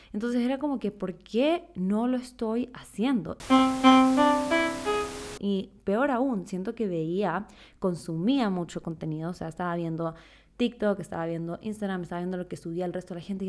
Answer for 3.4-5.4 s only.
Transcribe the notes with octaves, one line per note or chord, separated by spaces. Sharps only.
C4
C4
D4
E4
G#4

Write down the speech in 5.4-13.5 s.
Y peor aún, siento que veía, consumía mucho contenido, o sea, estaba viendo TikTok, estaba viendo Instagram, estaba viendo lo que subía el resto de la gente y